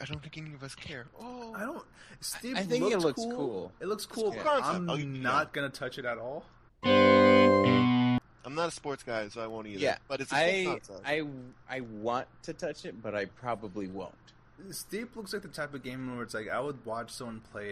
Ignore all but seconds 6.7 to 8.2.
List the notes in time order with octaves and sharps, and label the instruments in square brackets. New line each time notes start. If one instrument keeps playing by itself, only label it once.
[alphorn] G2 [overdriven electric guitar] B3 [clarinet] C5 [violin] C6
[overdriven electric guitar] B2